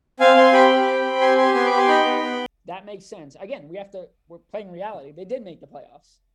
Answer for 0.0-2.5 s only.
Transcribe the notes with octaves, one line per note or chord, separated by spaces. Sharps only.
C4 F5 G#5
C4 G#5 C6
G4 G5 B5
G4
C4
C4
G4 G#5 C6
G4 G#5 C6
B3 G#5 C6
B5 D6
G4
G#5 C6
D#4 G5 B5
B3
B3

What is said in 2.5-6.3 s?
that makes sense. Again, we have to, we're playing reality. They did make the playoffs.